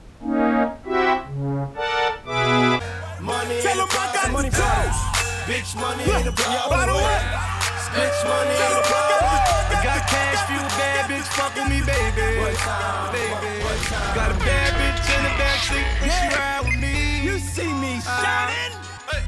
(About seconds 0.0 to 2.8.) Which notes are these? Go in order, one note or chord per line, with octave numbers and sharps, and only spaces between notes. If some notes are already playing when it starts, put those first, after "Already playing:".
A#3 C#4 D#4
C4 E4 F#4 G4 E5
C#3
A4 A#4 D5 F#5 A5
B2 G#4 B4 E5 D6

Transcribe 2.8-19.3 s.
Money Tell them I got money the drugs. Bitch, money in the pride. By the way. Bitch, money in the pride. Got cash, few bad bitch, fuck with me, baby. Baby. Got a bad bitch in the backseat when she ride with me. You see me uh, shining.